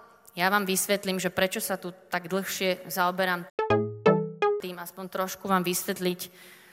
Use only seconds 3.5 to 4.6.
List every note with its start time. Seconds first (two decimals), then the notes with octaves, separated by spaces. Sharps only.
3.59 A4
3.70 A2 G#4
4.06 E3 G3 A4
4.42 G#4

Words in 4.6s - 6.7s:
tým, aspoň trošku vám vysvetliť